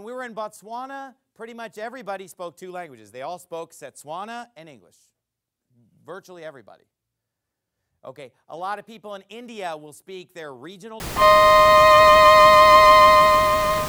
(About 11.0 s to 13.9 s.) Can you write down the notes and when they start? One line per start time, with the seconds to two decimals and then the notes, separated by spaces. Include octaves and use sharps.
11.18 D#5 C6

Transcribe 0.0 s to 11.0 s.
we were in Botswana, pretty much everybody spoke two languages. They all spoke Setswana and English. Virtually everybody. Okay, a lot of people in India will speak their regional